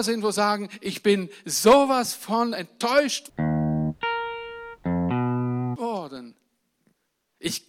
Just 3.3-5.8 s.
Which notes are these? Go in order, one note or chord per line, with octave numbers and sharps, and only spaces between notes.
D#2
A#4
F2
B2